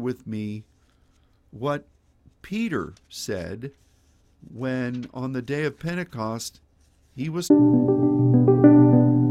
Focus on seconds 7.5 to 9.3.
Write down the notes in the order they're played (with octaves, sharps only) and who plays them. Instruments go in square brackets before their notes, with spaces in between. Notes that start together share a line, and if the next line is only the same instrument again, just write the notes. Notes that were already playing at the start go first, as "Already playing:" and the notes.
Already playing: [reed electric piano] D4 G4
B2
B3
G4
D4
B2
B3
G4
D4
B2
B3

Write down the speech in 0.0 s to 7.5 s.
with me what Peter said when on the day of Pentecost he was